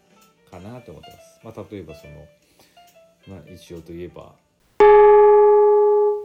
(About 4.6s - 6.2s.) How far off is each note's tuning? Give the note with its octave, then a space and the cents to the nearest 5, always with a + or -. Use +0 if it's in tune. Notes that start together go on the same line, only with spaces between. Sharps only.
G#4 +0 G#5 +40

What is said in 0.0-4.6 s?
かなと思ってます。まあ、例えばその、まあ、石尾といえば